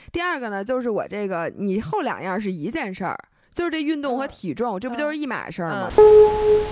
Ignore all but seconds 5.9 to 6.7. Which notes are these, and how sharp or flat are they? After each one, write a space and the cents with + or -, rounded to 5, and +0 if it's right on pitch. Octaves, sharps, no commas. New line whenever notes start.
G#4 +40